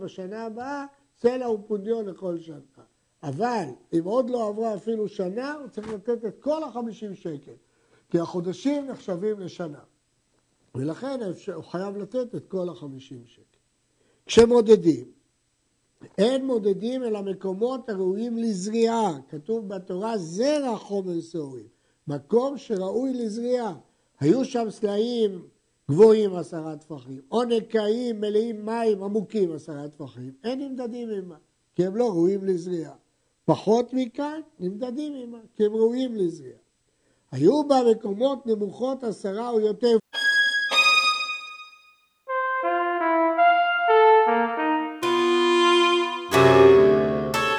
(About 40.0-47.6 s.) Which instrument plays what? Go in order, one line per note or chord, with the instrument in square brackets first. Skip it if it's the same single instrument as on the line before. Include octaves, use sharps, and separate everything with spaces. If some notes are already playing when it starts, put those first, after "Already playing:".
[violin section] G#6
D#6
[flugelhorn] C5
F4
E4
F5
A4
A#3
D#4
[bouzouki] B3 [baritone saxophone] F4
[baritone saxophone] F#2 [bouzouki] C3 F#4 G#4
[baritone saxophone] D2
[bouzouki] A4 C#5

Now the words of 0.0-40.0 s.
בשנה הבאה סלע ופודיון לכל שנה. אבל אם עוד לא עברה אפילו שנה, הוא צריך לתת את כל החמישים שקל, כי החודשים נחשבים לשנה. ולכן הוא חייב לתת את כל החמישים שקל. כשמודדים, אין מודדים אל המקומות הראויים לזריעה, כתוב בתורה זרע חומר שעורים, מקום שראוי לזריעה. היו שם סלעים גבוהים עשרה טפחים, או נקעים מלאים מים עמוקים עשרה טפחים, אין נמדדים עמה, כי הם לא ראויים לזריעה. פחות מכאן, נמדדים עמה, כי הם ראויים לזריעה. היו בה מקומות נמוכות עשרה או יותר